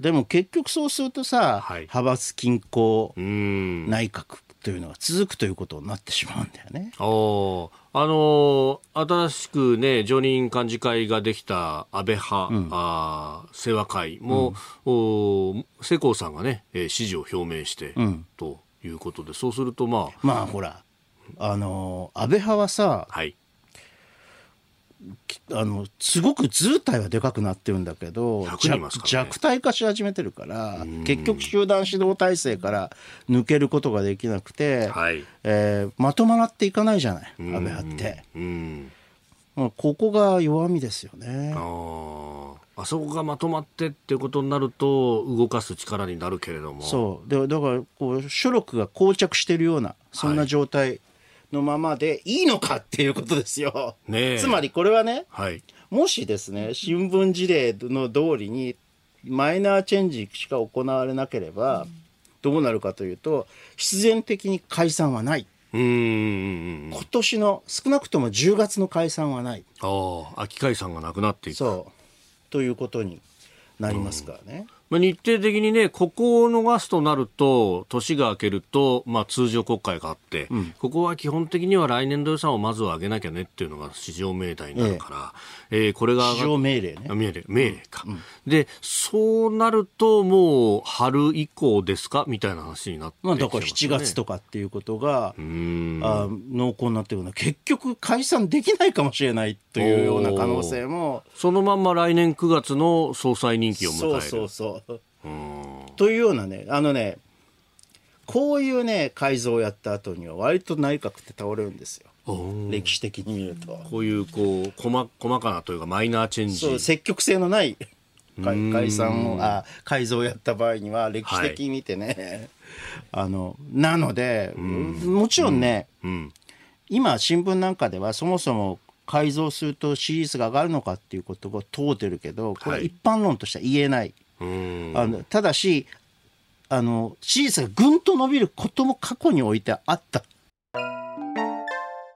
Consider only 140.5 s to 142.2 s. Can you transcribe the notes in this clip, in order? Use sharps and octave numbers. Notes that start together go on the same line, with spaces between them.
B2 E5 B5 F6 D#7
D4 G5
A3 D5 F5 A5 A#5
C5 A6